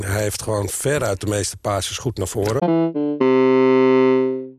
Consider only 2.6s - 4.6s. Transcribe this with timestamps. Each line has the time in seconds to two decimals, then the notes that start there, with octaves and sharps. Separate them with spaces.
2.62 F3
2.67 E3
2.95 D3
3.21 C3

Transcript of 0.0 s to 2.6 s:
Hij heeft gewoon veruit de meeste passes goed naar voren.